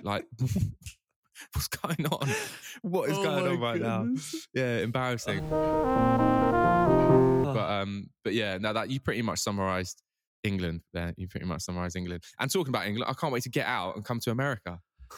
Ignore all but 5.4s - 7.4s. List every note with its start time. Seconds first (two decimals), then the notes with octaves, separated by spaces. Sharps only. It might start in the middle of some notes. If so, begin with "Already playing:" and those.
Already playing: D#3
5.51 D#4 A#4
5.73 A#4
5.84 C4
5.96 A#2
6.18 C4 D#4
6.42 A#4
6.53 F4
6.64 F3
6.86 C3 D#4
7.09 C3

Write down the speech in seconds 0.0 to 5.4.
Like, what's going on? What is Oh going on right goodness. now?" Yeah, embarrassing.